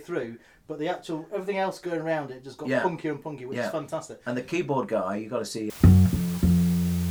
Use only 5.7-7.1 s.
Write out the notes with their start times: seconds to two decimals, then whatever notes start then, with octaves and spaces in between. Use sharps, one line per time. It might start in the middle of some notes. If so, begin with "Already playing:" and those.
5.84 F#2
6.13 F2
6.43 F2